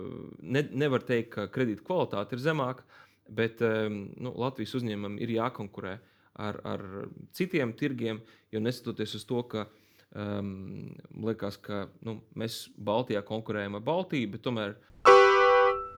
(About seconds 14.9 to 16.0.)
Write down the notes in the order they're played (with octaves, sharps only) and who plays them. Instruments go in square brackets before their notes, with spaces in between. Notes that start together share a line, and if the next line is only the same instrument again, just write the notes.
[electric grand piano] G4 B4 C#6 E6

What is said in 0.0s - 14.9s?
Ne, nevar teikt, ka kredīta kvalitāte ir zemāka, bet nu, Latvijas uzņēmumam ir jākonkurē ar, ar citiem tirgiem, jo neskatoties uz to, ka Um, liekas, ka nu, mēs Baltijā konkurējam ar Baltiju, bet tomēr